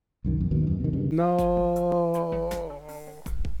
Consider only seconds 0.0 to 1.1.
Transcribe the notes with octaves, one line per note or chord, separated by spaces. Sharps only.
C2 F#2 D#3
A#1 F2
G#1 D#2 B2 D#3
F#2
C3 D#3
G2 C#3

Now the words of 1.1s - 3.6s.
No.